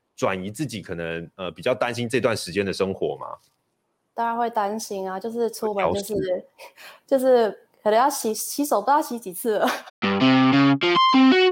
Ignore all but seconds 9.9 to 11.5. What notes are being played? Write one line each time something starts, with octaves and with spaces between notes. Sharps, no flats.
G2
C3
C#3
F3
C6
C4
F#4